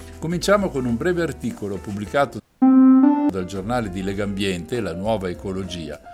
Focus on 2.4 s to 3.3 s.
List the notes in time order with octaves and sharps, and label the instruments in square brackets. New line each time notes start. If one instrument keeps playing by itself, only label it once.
[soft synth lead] C4
D4